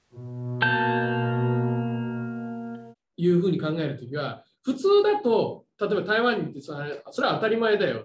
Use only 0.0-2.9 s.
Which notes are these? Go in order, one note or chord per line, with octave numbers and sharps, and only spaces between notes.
B2
A#3 A5 G6